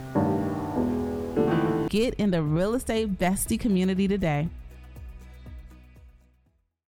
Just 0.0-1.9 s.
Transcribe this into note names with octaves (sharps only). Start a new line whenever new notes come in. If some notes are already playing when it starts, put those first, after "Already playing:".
Already playing: C3
A1 G2 D#3 G3
E2 B2 G#3
C2 A#2 D3 F3 A3 D4
D#3
E3
E3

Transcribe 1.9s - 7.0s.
get in the real estate bestie community today.